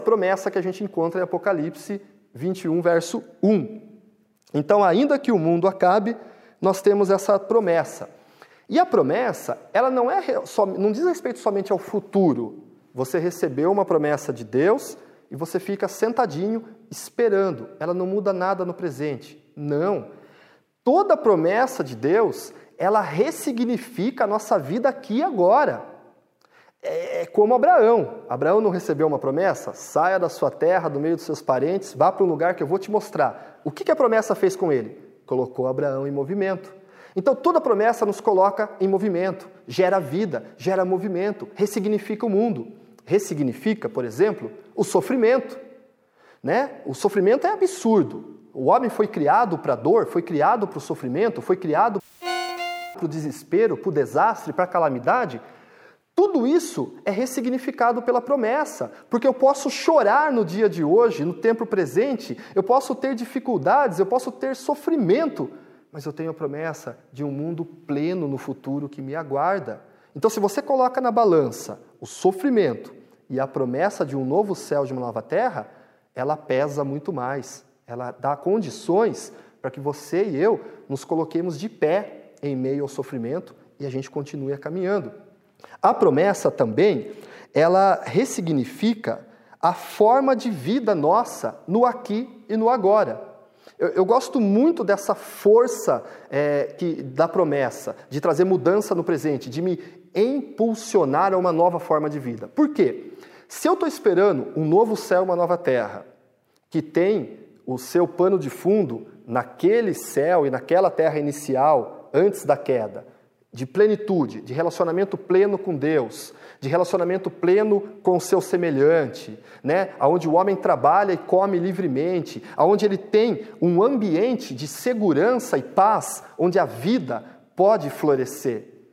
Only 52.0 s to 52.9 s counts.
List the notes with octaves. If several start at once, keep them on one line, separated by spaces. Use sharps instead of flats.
F4 F#5
F5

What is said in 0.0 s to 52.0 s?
promessa que a gente encontra em Apocalipse 21, verso 1. Então, ainda que o mundo acabe, nós temos essa promessa. E a promessa, ela não, é, não diz respeito somente ao futuro. Você recebeu uma promessa de Deus e você fica sentadinho esperando. Ela não muda nada no presente. Não. Toda promessa de Deus, ela ressignifica a nossa vida aqui e agora. É, é como Abraão. Abraão não recebeu uma promessa? Saia da sua terra, do meio dos seus parentes, vá para um lugar que eu vou te mostrar. O que, que a promessa fez com ele? colocou Abraão em movimento. Então toda promessa nos coloca em movimento, gera vida, gera movimento, ressignifica o mundo. Ressignifica, por exemplo, o sofrimento. Né? O sofrimento é absurdo. O homem foi criado para a dor, foi criado para o sofrimento, foi criado